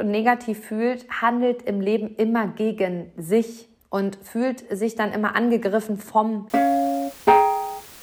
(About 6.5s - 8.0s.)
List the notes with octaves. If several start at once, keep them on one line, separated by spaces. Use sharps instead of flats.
C#4 F5
G#4 G5 A#5